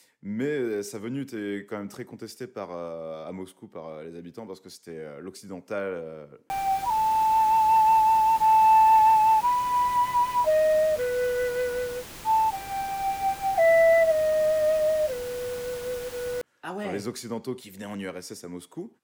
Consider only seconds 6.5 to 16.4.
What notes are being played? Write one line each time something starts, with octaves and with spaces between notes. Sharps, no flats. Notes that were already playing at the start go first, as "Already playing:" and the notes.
Already playing: G5
B5
A5
A5
B5
D#5
B4
A5
G5
G5
E5
E5
D#5
C5
B4
B4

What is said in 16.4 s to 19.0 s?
Ah les occidentaux qui venaient en URSS à Moscou.